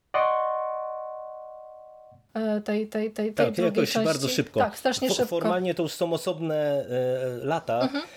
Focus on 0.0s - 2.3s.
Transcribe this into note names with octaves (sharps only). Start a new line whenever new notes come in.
D5 D#5 F#5 C6 C#6